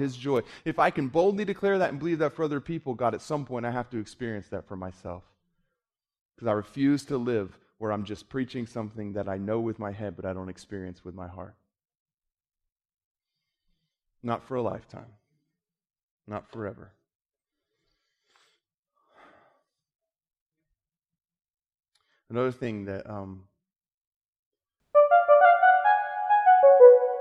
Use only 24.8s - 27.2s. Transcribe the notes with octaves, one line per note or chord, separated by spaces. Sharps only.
D5
F5
D5
F#5
F5
F#5
G#5
G#5
F#5
C#5
B4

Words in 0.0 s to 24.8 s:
His joy. If I can boldly declare that and believe that for other people, God, at some point I have to experience that for myself. Because I refuse to live where I'm just preaching something that I know with my head, but I don't experience with my heart. Not for a lifetime, not forever. Another thing that um,